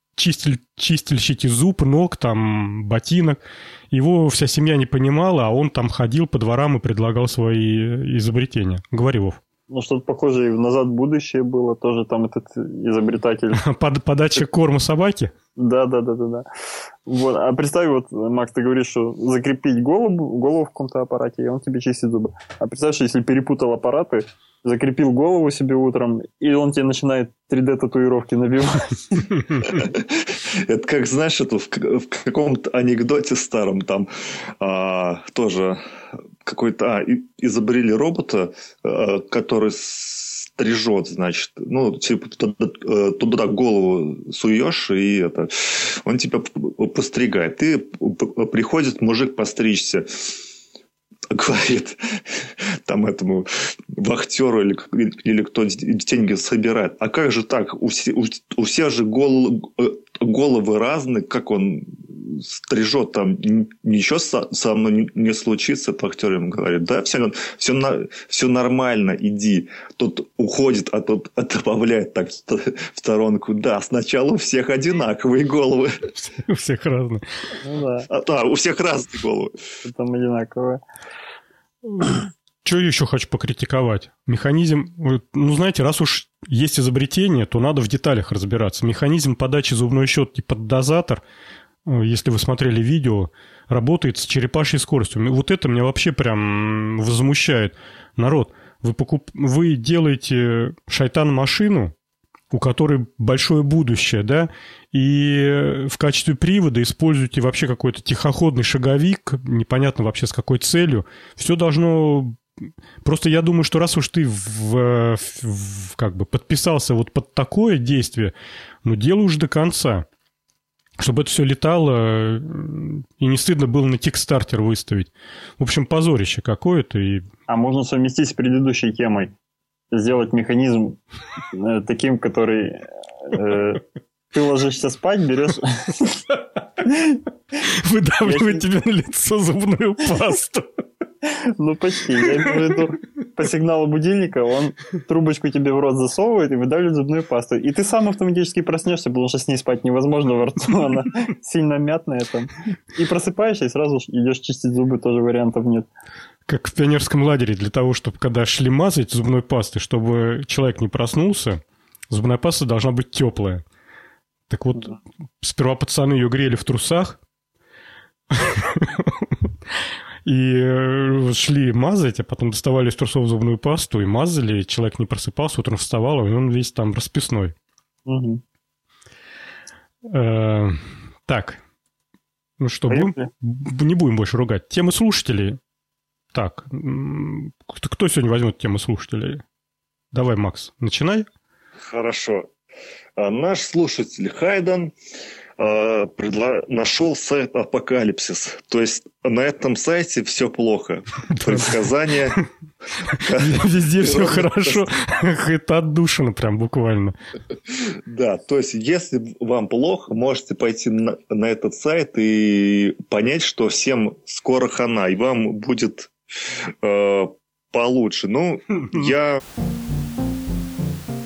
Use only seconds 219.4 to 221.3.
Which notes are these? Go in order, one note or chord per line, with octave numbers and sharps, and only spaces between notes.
A1 G2 D3 F3 A#3
G1 F2 D3
A#1 A#2 F3 C4
G1 G2 F3
F2 D3 F3
C3 A#3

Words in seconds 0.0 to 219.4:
чистиль, чистильщики зуб, ног, там, ботинок. Его вся семья не понимала, а он там ходил по дворам и предлагал свои изобретения. Говори, Вов. Ну, что-то похожее и в «Назад в будущее» было. Тоже там этот изобретатель. Под, подача корма собаки? Да, да, да, да, да. Вот. А представь, вот, Макс, ты говоришь, что закрепить голову, голову в каком-то аппарате, и он тебе чистит зубы. А представь, что если перепутал аппараты, закрепил голову себе утром, и он тебе начинает 3D-татуировки набивать. Это как, знаешь, это в каком-то анекдоте старом там а, тоже какой-то... А, изобрели робота, а, который стрижет, значит, ну, типа, туда, э, туда голову суешь, и это, он тебя постригает. Ты приходит мужик постричься, говорит там этому вахтеру или, или кто деньги собирает. А как же так? У, все, у, у всех же гол, э, головы разные, как он стрижет, там ничего со, со мной не случится, то актер ему говорит, да, все, все, все нормально, иди. Тут уходит, а тут добавляет так в сторонку, да, сначала у всех одинаковые головы. У всех разные. Ну да. А, да, у всех разные головы. Там одинаковые. Что еще хочу покритиковать? Механизм, ну, знаете, раз уж есть изобретение, то надо в деталях разбираться. Механизм подачи зубной щетки под дозатор, э, если вы смотрели видео, работает с черепашьей скоростью. Вот это меня вообще прям возмущает. Народ, вы, покуп... вы делаете шайтан-машину, у которой большое будущее, да, и в качестве привода используете вообще какой-то тихоходный шаговик, непонятно вообще с какой целью. Все должно Просто я думаю, что раз уж ты в, в, как бы подписался вот под такое действие, ну, делай уж до конца. Чтобы это все летало, и не стыдно было на тикстартер выставить. В общем, позорище какое-то. И... А можно совместить с предыдущей темой. Сделать механизм э, таким, который... Э, ты ложишься спать, берешь... Выдавливает тебе на лицо зубную пасту. Ну, почти. Я имею в виду, по сигналу будильника он трубочку тебе в рот засовывает и выдавливает зубную пасту. И ты сам автоматически проснешься, потому что с ней спать невозможно во рту, она сильно мятная там. И просыпаешься, и сразу идешь чистить зубы, тоже вариантов нет. Как в пионерском лагере, для того, чтобы когда шли мазать зубной пастой, чтобы человек не проснулся, зубная паста должна быть теплая. Так вот, сперва пацаны ее грели в трусах, и э, шли мазать, а потом доставали из трусов зубную пасту и мазали, человек не просыпался, утром вставал, и он весь там расписной. Э, так, ну что, будем, не будем больше ругать. Темы слушателей. Так, кто сегодня возьмет темы слушателей? Давай, Макс, начинай. Хорошо. А наш слушатель Хайден э, предла... нашел сайт Апокалипсис. То есть на этом сайте все плохо. Предсказания. Везде все хорошо. Это отдушина прям буквально. Да, то есть если вам плохо, можете пойти на, этот сайт и понять, что всем скоро хана, и вам будет получше. Ну, я...